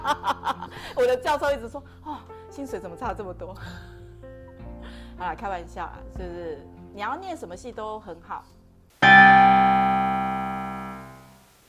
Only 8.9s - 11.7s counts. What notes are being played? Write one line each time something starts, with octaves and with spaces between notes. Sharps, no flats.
C2 G5 G#5 A6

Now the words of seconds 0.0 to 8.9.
我的教授一直说，哦，薪水怎么差这么多？好啦，开玩笑啦，是不是？你要念什么系都很好。